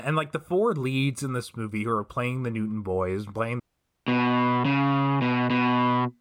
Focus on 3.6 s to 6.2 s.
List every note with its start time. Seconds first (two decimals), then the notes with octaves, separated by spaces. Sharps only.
4.08 B2
4.65 C#3
5.21 B2
5.50 B2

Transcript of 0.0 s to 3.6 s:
And like the four leads in this movie who are playing the Newton boys, playing